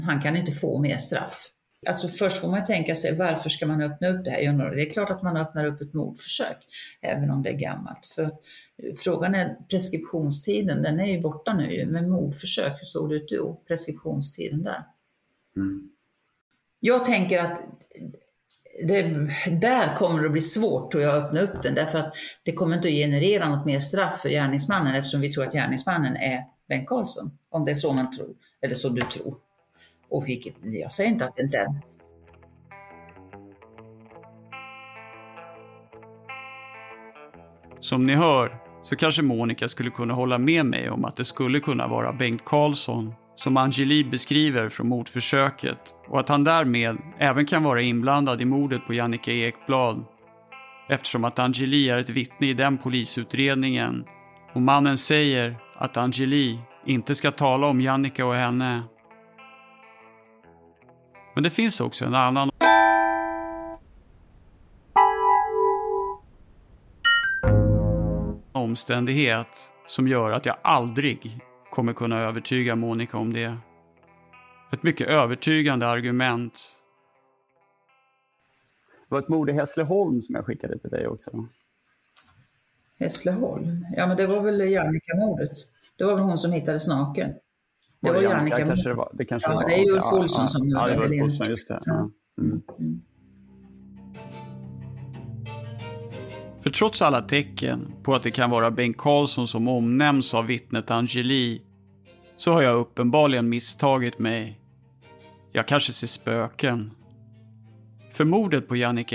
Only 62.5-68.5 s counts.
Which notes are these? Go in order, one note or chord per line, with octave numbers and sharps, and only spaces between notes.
E4 G5 A5
G4 A4 G#5 B5
F6 A#6 F#7
G6
A1 E2 G#2 C5